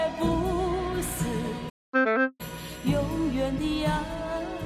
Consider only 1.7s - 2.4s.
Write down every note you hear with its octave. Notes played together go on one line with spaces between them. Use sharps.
C4
A3
C4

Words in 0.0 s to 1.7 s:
不死，